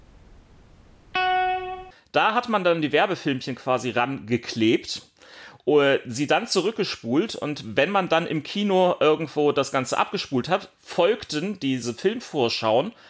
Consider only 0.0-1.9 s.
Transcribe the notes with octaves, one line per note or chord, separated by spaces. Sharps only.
F#4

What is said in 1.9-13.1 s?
Da hat man dann die Werbefilmchen quasi rangeklebt, äh, sie dann zurückgespult und wenn man dann im Kino irgendwo das Ganze abgespult hat, folgten diese Filmvorschauen